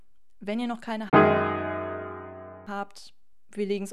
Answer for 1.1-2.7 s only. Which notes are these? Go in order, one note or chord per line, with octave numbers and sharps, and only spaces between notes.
F#2 D#3 G#3 D#4 G#4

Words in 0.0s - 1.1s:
wenn ihr noch keine